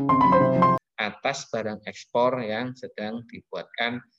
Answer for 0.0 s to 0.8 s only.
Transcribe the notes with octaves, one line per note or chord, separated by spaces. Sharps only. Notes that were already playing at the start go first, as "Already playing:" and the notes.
Already playing: C#3
G#1 C6
F#3 B5
C5 C6
C3
F3
C6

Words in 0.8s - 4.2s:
atas barang ekspor yang sedang dibuatkan